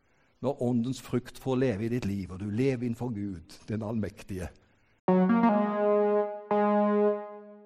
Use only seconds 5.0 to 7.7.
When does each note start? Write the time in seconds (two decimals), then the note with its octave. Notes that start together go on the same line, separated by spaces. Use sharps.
5.08 F#3
5.29 A#3
5.43 A#3
5.49 G#3
6.51 G#3